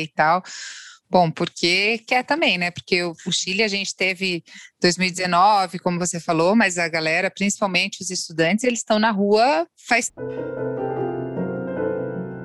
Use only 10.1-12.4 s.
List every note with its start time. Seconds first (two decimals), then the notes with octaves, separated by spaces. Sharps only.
10.17 C3 A4 B4
10.37 D#3 A#4 C5
10.57 C3 A4 B4
10.77 C3 G4 A4
10.90 G#4
10.96 C3 F4 G4
11.17 C3
11.36 F#3 A#4 C5
11.57 C3
11.67 C5
11.77 D#3 A4 B4
11.95 C3
12.15 F#3